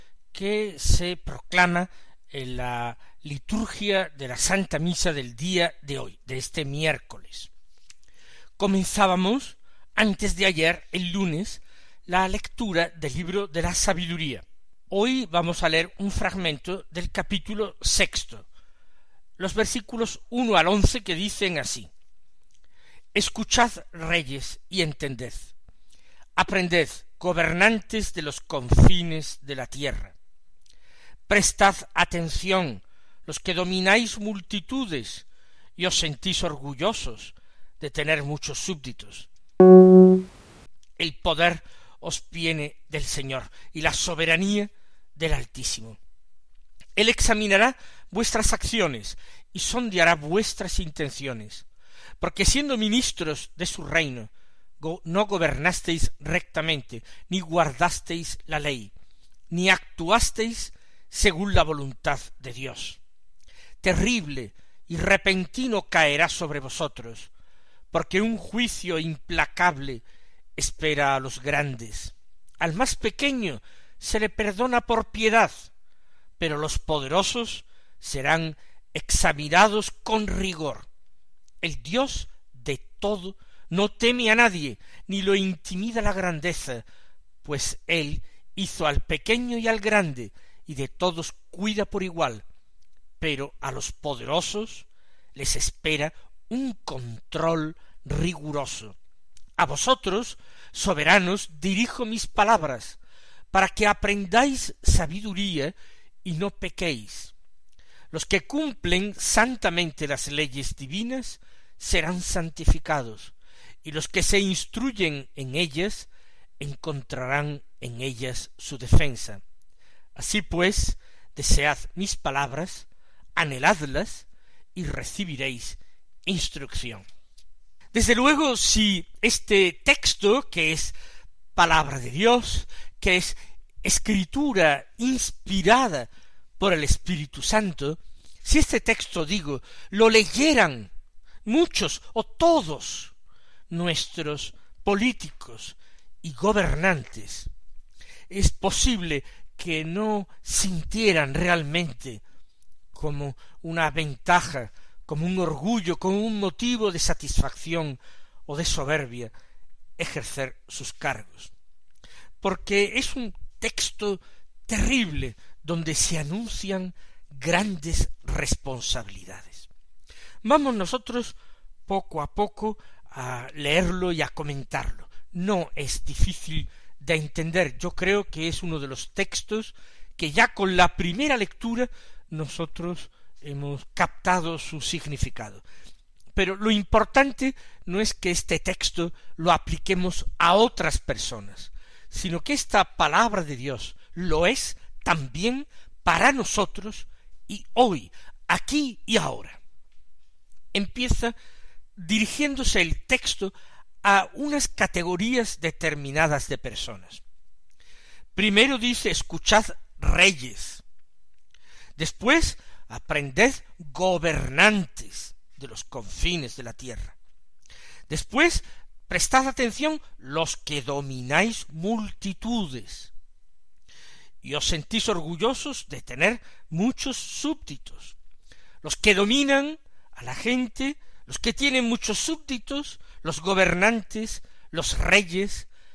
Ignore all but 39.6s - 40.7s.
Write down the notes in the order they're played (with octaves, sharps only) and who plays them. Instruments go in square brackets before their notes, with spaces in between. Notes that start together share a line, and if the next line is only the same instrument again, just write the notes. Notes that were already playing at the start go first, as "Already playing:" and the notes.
Already playing: [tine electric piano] F#3 F#4